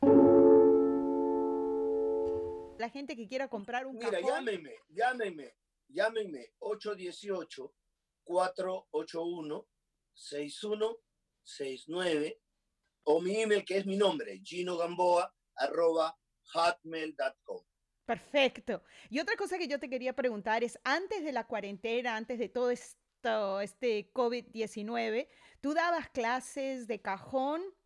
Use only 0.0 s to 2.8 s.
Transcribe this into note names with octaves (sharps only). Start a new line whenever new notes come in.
C#4 F4 A4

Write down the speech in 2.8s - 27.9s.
la gente que quiera comprar un Mira, cajón. llámenme, llámenme, llámenme 818-481-6169 o mi email que es mi nombre, ginogamboa arroba hotmail.com. Perfecto. Y otra cosa que yo te quería preguntar es, antes de la cuarentena, antes de todo esto, este COVID-19, ¿tú dabas clases de cajón